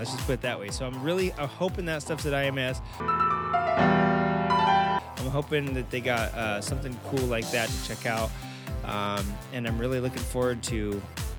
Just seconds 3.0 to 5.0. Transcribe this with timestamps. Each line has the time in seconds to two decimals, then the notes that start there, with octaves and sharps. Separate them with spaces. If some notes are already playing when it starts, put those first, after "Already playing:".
Already playing: E2 B2 A3 B5 D6
3.08 E6
3.20 E6
3.30 D6
3.53 F5
3.67 E5
3.77 E2 B2 G3 F5
4.50 B5
4.59 A5
4.67 G5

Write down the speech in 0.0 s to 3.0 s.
Let's just put it that way. So I'm really I'm hoping that stuff's at IMS.